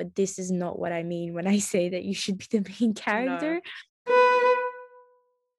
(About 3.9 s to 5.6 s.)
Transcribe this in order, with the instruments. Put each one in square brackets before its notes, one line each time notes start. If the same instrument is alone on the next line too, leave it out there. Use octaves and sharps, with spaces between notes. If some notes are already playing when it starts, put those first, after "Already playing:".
[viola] B4